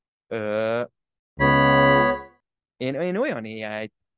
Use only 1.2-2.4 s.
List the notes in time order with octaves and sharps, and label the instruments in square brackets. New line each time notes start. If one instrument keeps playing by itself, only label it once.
[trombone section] C#2 [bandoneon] B3 C#5 [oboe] B5